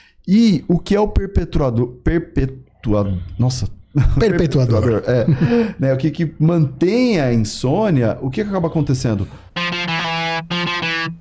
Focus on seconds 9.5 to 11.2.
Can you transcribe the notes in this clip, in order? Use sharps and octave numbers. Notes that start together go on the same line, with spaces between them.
F3
F3
E3
F3
E3
F3
F3
E3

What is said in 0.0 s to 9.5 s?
E o que é o perpetuador. Perpetuador. Nossa. Perpetuador. é. né, o que, que mantém a insônia, o que, que acaba acontecendo?